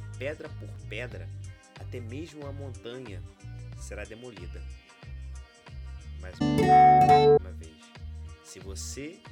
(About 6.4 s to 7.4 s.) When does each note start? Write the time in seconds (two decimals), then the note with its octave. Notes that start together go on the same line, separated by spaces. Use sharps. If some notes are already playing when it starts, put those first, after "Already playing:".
Already playing: D2 D3 B3 D4
6.58 A4
6.63 F#4
7.01 F#4
7.09 A4